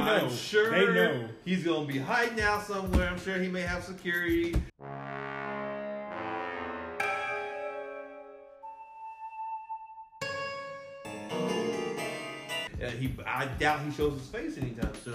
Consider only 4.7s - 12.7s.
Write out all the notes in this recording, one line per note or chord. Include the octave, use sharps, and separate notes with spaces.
C#2 C#3
G#3
F2 A2
E2
C#4 G#4 D5 E5 G5 G#5
A5
C#5
G#2 A5
B2 D#3 E3 F#3
D2 A#3 F4 G#4
G4
C#3 D#4 D5 E5 C6
B4 D5 E5 A#5 B5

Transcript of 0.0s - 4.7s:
I'm sure They know. he's gonna be hiding out somewhere. I'm sure he may have security.